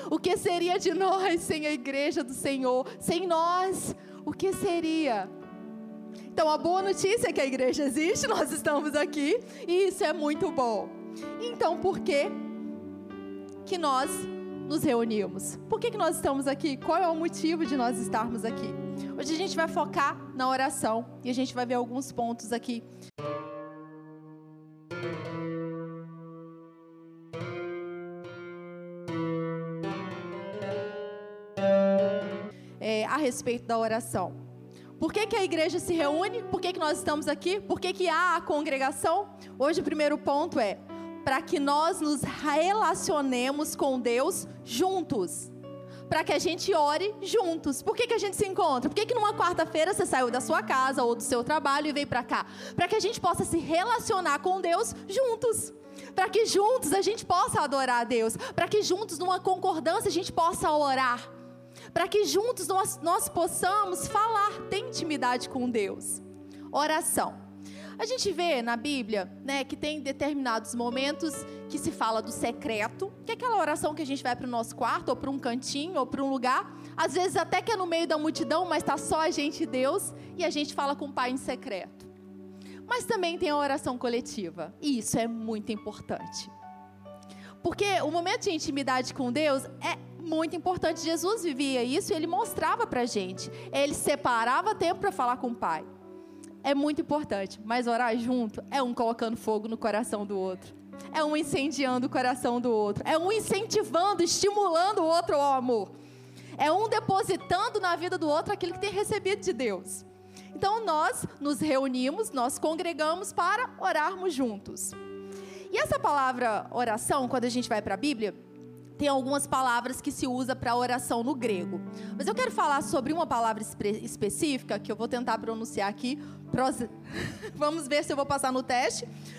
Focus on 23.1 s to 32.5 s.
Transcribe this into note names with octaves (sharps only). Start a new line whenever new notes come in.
D3
D#3
F3
E3
D#3
E3
E3
F3
F3
E3
G3
F#3
F3
G3
G#3
G3
G#3
G3
G#3
F3
F#3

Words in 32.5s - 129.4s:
é, a respeito da oração. Por que, que a igreja se reúne? Por que, que nós estamos aqui? Por que, que há a congregação? Hoje o primeiro ponto é para que nós nos relacionemos com Deus juntos para que a gente ore juntos. Por que, que a gente se encontra? Por que, que numa quarta-feira você saiu da sua casa ou do seu trabalho e veio para cá? Para que a gente possa se relacionar com Deus juntos. Para que juntos a gente possa adorar a Deus. Para que juntos, numa concordância, a gente possa orar. Para que juntos nós, nós possamos falar, ter intimidade com Deus. Oração. A gente vê na Bíblia, né, que tem determinados momentos que se fala do secreto, que é aquela oração que a gente vai para o nosso quarto, ou para um cantinho, ou para um lugar, às vezes até que é no meio da multidão, mas está só a gente e Deus, e a gente fala com o Pai em secreto. Mas também tem a oração coletiva, e isso é muito importante. Porque o momento de intimidade com Deus é muito importante. Jesus vivia isso e ele mostrava para gente. Ele separava tempo para falar com o Pai é muito importante, mas orar junto é um colocando fogo no coração do outro. É um incendiando o coração do outro. É um incentivando, estimulando o outro ao amor. É um depositando na vida do outro aquilo que tem recebido de Deus. Então nós nos reunimos, nós congregamos para orarmos juntos. E essa palavra oração, quando a gente vai para a Bíblia, tem algumas palavras que se usa para oração no grego. Mas eu quero falar sobre uma palavra específica que eu vou tentar pronunciar aqui. Vamos ver se eu vou passar no teste.